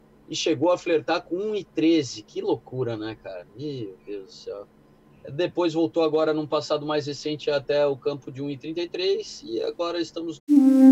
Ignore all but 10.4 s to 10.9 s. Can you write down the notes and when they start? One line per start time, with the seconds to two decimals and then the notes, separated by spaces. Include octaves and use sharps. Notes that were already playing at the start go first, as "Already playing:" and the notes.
10.49 D4
10.57 C4